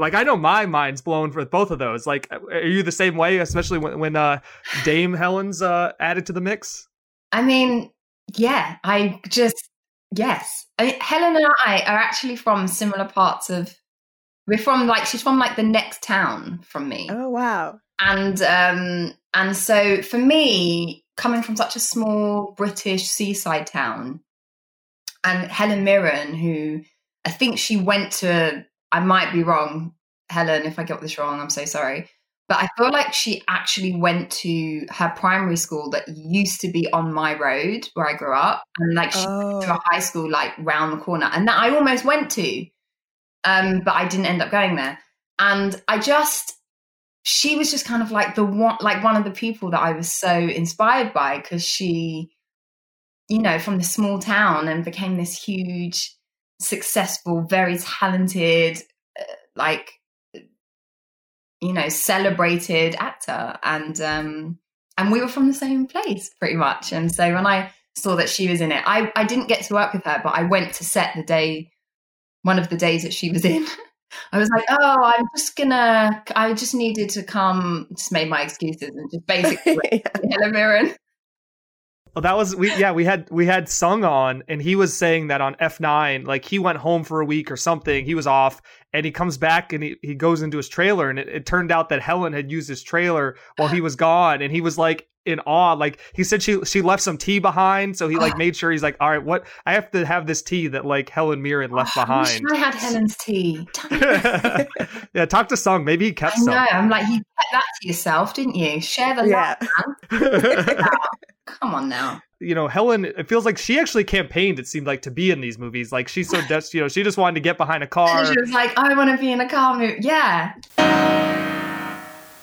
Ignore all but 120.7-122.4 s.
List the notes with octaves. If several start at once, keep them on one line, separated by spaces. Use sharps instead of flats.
G#1 F#2 D#4 D#5 F#5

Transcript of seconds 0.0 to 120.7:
Like I know my mind's blown for both of those. Like are you the same way especially when when uh Dame Helen's uh added to the mix? I mean, yeah, I just Yes. I mean, Helen and I are actually from similar parts of. We're from like she's from like the next town from me. Oh wow! And um and so for me, coming from such a small British seaside town, and Helen Mirren, who I think she went to, I might be wrong, Helen, if I got this wrong, I'm so sorry. But I feel like she actually went to her primary school that used to be on my road where I grew up, and like she oh. went to a oh. high school like round the corner, and that I almost went to, um, but I didn't end up going there. And I just, she was just kind of like the one, like one of the people that I was so inspired by because she, you know, from the small town and became this huge, successful, very talented, uh, like you know, celebrated actor. And um, and we were from the same place pretty much. And so when I saw that she was in it, I, I didn't get to work with her, but I went to set the day, one of the days that she was in. I was like, oh, I'm just gonna. I just needed to come. Just made my excuses and just basically Helen Mirren. Well, that was we. Yeah, we had we had Sung on, and he was saying that on F nine, like he went home for a week or something. He was off, and he comes back and he, he goes into his trailer, and it, it turned out that Helen had used his trailer while he was gone, and he was like in awe. Like he said, she she left some tea behind, so he like made sure he's like, all right, what I have to have this tea that like Helen Mirren left oh, behind. I, I had Helen's tea. yeah, talk to Sung. Maybe he kept I know. some. I'm like, you kept that to yourself, didn't you? Share the Yeah. love, man. Come on now. you know, Helen, it feels like she actually campaigned, it seemed like, to be in these movies. Like, she's so, des- you know, she just wanted to get behind a car. And she was like, I want to be in a car movie. Yeah.